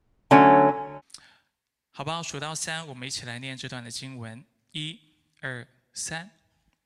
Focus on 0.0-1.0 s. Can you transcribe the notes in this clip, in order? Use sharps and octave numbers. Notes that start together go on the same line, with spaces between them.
D3 F#3 A3 C#4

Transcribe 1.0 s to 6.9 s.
好不好？数到三，我们一起来念这段的经文：一、二、三。